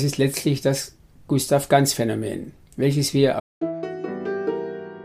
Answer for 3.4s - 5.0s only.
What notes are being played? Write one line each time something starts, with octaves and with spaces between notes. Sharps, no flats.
E3 E4
F#4
G3 B3 F#4
G4
E3 A#4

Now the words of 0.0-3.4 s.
ist letztlich das Gustav Ganz Phänomen, welches wir